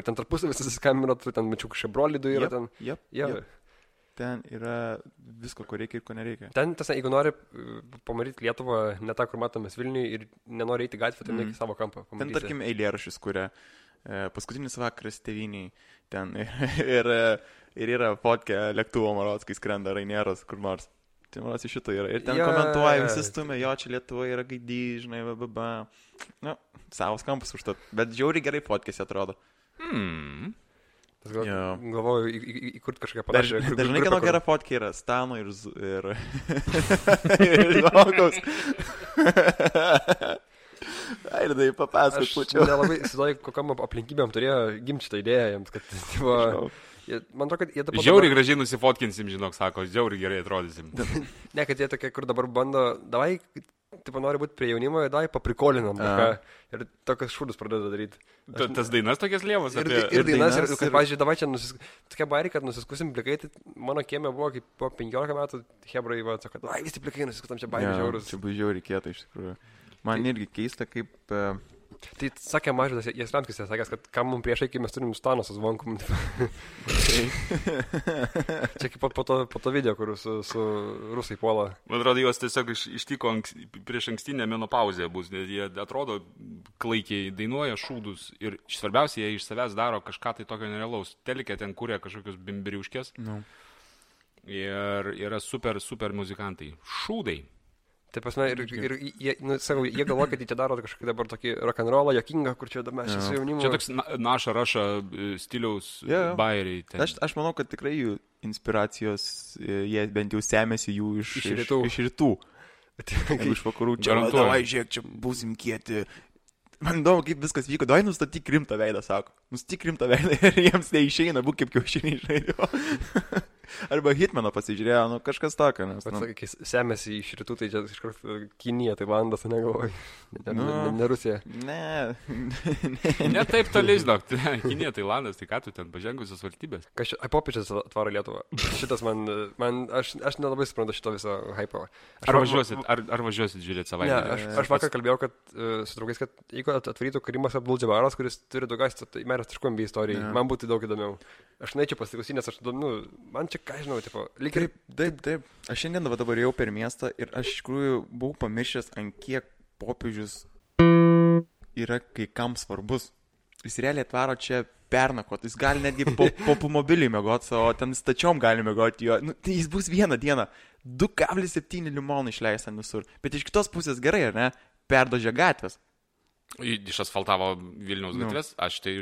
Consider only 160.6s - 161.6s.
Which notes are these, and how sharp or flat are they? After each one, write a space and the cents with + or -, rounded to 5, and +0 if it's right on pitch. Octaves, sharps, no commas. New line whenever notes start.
E3 +35